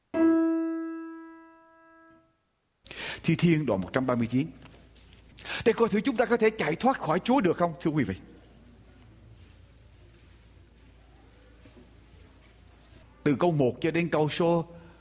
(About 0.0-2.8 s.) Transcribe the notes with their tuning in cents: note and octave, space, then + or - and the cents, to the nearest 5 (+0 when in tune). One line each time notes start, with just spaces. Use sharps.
E4 -15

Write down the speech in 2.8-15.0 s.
Thi Thiên đoạn 139 để coi thử chúng ta có thể chạy thoát khỏi Chúa được không thưa quý vị? Từ câu 1 cho đến câu số